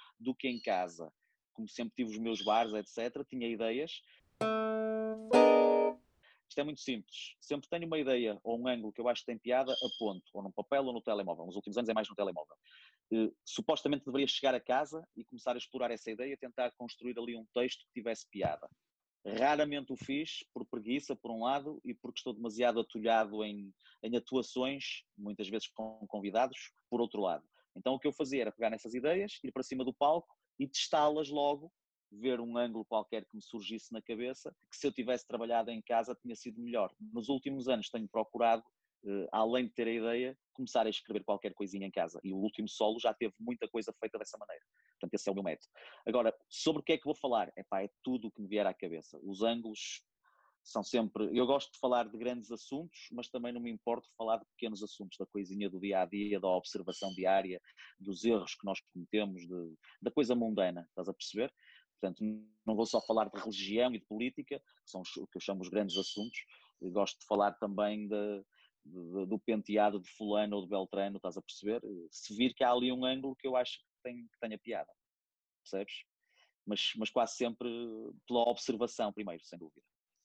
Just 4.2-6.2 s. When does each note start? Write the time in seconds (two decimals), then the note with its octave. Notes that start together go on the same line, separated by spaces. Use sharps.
4.41 A3
5.33 B3 D4 G#4 A#4 D5 D#5